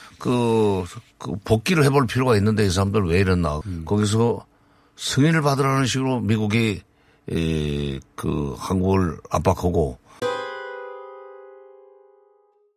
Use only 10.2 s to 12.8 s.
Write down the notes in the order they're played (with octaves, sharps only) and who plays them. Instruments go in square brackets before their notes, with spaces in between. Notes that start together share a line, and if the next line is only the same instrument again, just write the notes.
[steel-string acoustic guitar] G4 G#4 B4 C5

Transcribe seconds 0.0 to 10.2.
그, 그 복기를 해볼 필요가 있는데 이 사람들 왜 이랬나. 거기서 승인을 받으라는 식으로 미국이 이, 그 한국을 압박하고